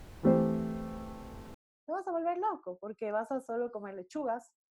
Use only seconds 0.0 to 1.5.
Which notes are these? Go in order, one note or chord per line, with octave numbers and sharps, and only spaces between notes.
E3 A3 C4 G4 C5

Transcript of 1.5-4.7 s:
te vas a volver loco, porque vas a solo comer lechugas